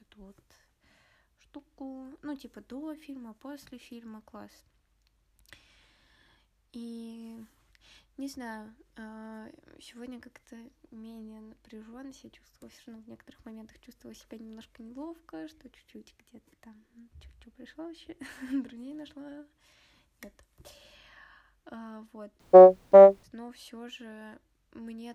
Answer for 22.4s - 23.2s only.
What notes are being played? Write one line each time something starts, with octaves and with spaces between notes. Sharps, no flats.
F#3
G3